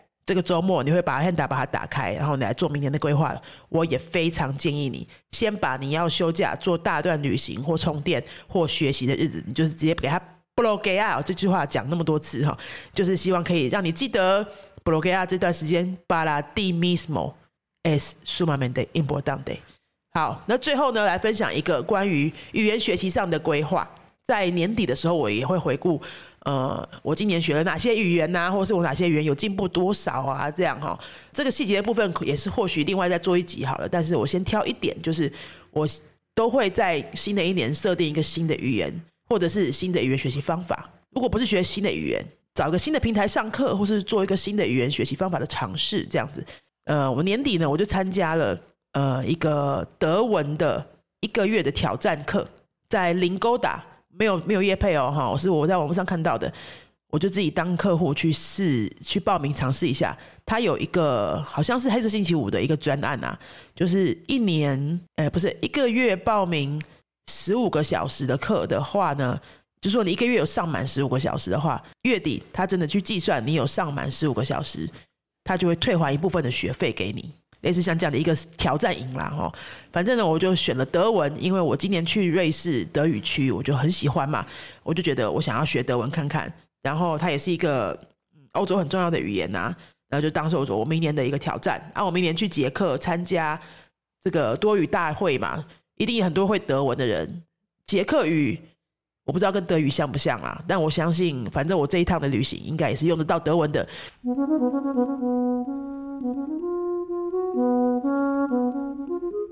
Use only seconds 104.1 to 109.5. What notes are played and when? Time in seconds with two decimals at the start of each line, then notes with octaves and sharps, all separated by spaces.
104.24 B3
104.36 C#4
104.48 D#4
104.60 B3
104.72 C#4
104.83 C#4
104.95 B3
105.07 C#4
105.19 B3
105.66 C#4
106.22 B3
106.35 C#4
106.48 D#4
106.60 F4
107.08 F4
107.32 F#4
107.55 B3
108.03 C#4
108.50 B3
108.73 C#4
108.97 C#4
109.08 F4
109.21 F4
109.32 G#4